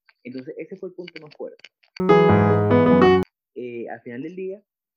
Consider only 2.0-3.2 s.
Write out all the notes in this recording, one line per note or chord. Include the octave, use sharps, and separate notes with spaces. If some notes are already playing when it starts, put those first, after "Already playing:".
Already playing: F#3
E3 G#4
G#2
G#3
E3 B3
B3
F#2
F#4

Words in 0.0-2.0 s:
Entonces, ese fue el punto más fuerte.